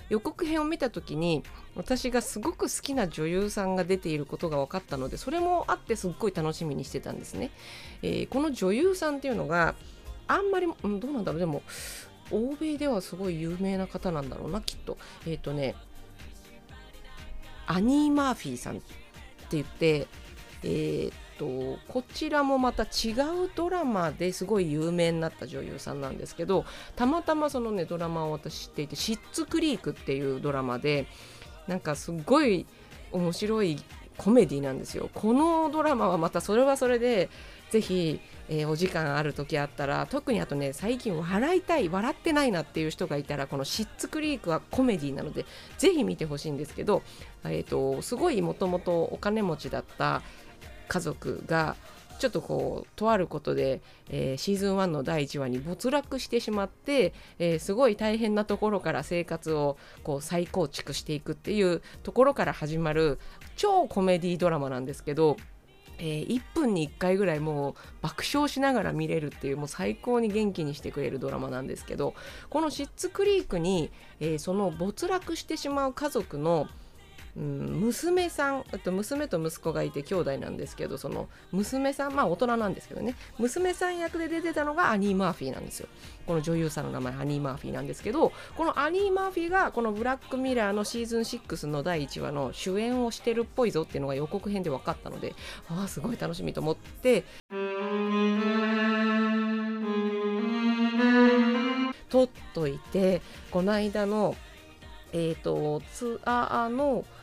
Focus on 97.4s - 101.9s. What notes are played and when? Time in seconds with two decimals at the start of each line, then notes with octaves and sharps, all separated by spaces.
97.51 G3
97.80 G#3
98.09 G#3
98.38 A3
99.82 G#3
100.10 G#3
100.39 A#3
100.97 B3
101.26 A#3
101.54 C4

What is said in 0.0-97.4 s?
予告編を見た時に私がすごく好きな女優さんが出ていることが分かったのでそれもあってすっごい楽しみにしてたんですね、えー、この女優さんっていうのがあんまり、うん、どうなんだろう。でも欧米ではすごい有名な方なんだろうなきっと。えっ、ー、とねアニー・マーフィーさんって言ってえー、とこちらもまた違うドラマですごい有名になった女優さんなんですけどたまたまそのねドラマを私知っていて「シッツ・クリーク」っていうドラマでなんかすごい面白いコメディなんですよ。このドラマはまたそれはそれでぜひ、えー、お時間ある時あったら特にあとね最近笑いたい笑ってないなっていう人がいたらこの「シッツクリーク」はコメディなのでぜひ見てほしいんですけど、えーと、すごいもともとお金持ちだった家族が ちょっとこうとあることで、えー、シーズン1の第1話に没落してしまって、えー、すごい大変なところから生活をこう再構築していくっていうところから始まる 超コメディドラマなんですけど えー、1分に1回ぐらいもう爆笑しながら見れるっていうもう最高に元気にしてくれるドラマなんですけど このシッツクリークに、えー、その没落してしまう家族のうん、娘さんと娘と息子がいて兄弟なんですけどその娘さんまあ大人なんですけどね。娘さん役で出てたのがアニー・マーフィーなんですよ。この女優さんの名前アニー・マーフィーなんですけどこのアニー・マーフィーがこのブラックミラーのシーズン6の第1話の主演をしてるっぽいぞっていうのが予告編で分かったので ああすごい楽しみと思って